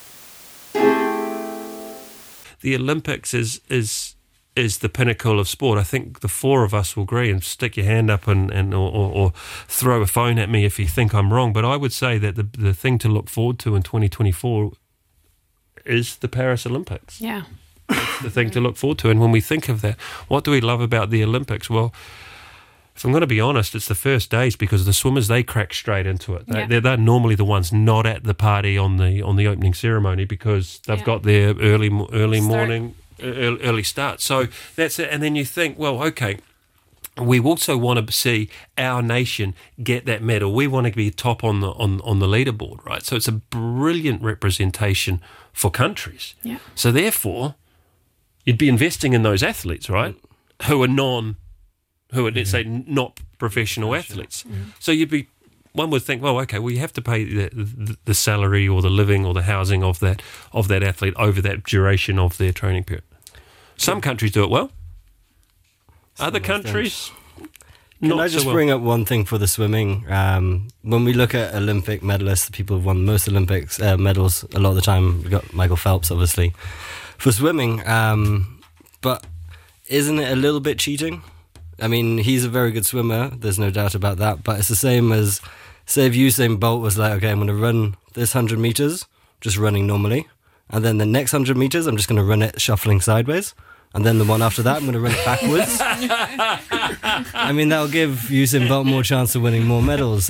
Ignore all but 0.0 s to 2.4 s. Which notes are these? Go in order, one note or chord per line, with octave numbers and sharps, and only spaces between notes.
A3 C4 E4 G4 G#4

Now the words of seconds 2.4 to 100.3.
the olympics is is is the pinnacle of sport i think the four of us will agree and stick your hand up and, and or, or, or throw a phone at me if you think i'm wrong but i would say that the, the thing to look forward to in 2024 is the paris olympics yeah. the thing to look forward to. And when we think of that, what do we love about the Olympics? Well, if I'm going to be honest, it's the first days because the swimmers they crack straight into it. They, Yeah. they're, normally the ones not at the party on the on the opening ceremony because they've Yeah. got their early early Start. morning early, early start. So that's it. And then you think, well, okay. We also want to see our nation get that medal. We want to be top on the on, on the leaderboard, right? So it's a brilliant representation for countries. Yeah. So therefore, you'd be investing in those athletes, right? Mm. Who are non, who are let's mm-hmm. say not professional athletes. Mm. So you'd be one would think, well, okay, well, you have to pay the, the, the salary or the living or the housing of that of that athlete over that duration of their training period. Some countries do it well. Other of them. countries, Can not I just so well. bring up one thing for the swimming? Um, when we look at Olympic medalists, the people who've won most Olympics uh, medals, a lot of the time we've got Michael Phelps, obviously, for swimming. Um, but isn't it a little bit cheating? I mean, he's a very good swimmer. There's no doubt about that. But it's the same as, say, if Usain Bolt was like, okay, I'm going to run this 100 meters, just running normally. And then the next 100 meters, I'm just going to run it shuffling sideways. And then the one after that, I'm going to run it backwards. I mean, that'll give Usain Bolt more chance of winning more medals.